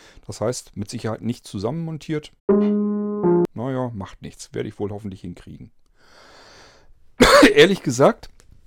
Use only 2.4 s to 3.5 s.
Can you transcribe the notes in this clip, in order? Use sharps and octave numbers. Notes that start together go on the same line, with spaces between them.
G#3
F3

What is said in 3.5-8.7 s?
Naja, macht nichts, werde ich wohl hoffentlich hinkriegen. Ehrlich gesagt,